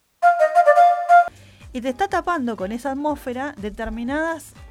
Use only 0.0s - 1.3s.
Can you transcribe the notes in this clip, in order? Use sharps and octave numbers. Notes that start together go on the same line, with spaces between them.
F5
D#5
F5
D5
F5
F5